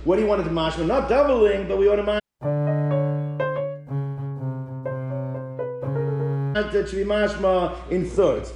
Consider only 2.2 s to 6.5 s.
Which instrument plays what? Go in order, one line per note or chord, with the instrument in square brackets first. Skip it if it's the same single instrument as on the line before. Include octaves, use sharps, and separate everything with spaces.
[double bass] D3 [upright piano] D5
[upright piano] D#5
C#5
C5
C#5
[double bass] C#3
C3
[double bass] C3 [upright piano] C5
[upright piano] C#5
C5
B4
[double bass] C#3 [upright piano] C5
[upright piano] A#4
A4
A#4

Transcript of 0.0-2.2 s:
What do you want it to mashma? Not doubling, but we want